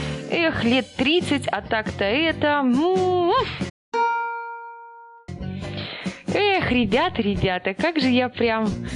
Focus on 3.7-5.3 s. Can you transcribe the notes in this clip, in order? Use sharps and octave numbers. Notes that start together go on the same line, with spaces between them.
A#4